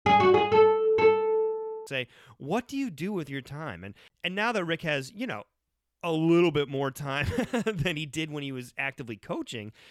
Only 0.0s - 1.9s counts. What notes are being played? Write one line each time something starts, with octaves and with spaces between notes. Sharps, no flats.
G#4
F#4
G#4
A4
A4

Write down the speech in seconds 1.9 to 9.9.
say, what do you do with your time? And and now that Rick has, you know, a little bit more time than he did when he was actively coaching,